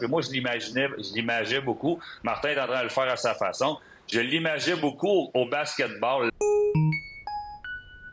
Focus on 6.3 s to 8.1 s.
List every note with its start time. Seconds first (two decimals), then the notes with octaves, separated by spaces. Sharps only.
6.41 G#4
6.75 D#3
6.92 C#7
7.27 G#5
7.64 F#6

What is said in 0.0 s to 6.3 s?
Puis moi, je l'imaginais, je l'imaginais beaucoup. Martin est en train de le faire à sa façon. Je l'imaginais beaucoup au basketball.